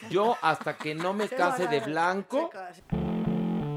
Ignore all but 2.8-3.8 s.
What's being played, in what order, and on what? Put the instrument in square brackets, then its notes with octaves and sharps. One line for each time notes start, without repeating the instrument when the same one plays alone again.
[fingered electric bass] D2 F3 A3
D3 F3 A3
D3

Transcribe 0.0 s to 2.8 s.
Yo hasta que no me Se case de blanco